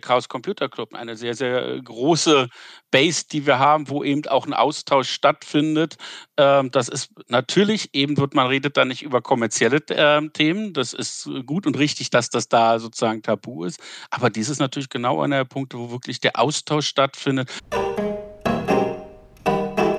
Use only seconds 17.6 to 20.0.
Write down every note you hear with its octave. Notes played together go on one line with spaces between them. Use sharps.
G4 A#4 B4 D5
G#3
C2 E3 A#3 C#5 E5
F#3 G#3 C4 C#4 G4 A#4
D#3 G3 F#5 B5
G#3 E4 F#4 G4 A4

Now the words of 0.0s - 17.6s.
Chaos Computer Club. Eine sehr, sehr große Base, die wir haben, wo eben auch ein Austausch stattfindet. Ähm, das ist natürlich, eben wird man redet da nicht über kommerzielle ähm, Themen. Das ist gut und richtig, dass das da sozusagen tabu ist. Aber dies ist natürlich genau einer der Punkte, wo wirklich der Austausch stattfindet,